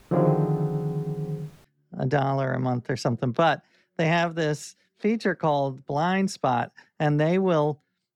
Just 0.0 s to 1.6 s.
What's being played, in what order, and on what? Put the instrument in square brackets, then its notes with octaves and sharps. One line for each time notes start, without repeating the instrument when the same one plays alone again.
[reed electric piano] D3 D#3 F3 F#3 C4 G#4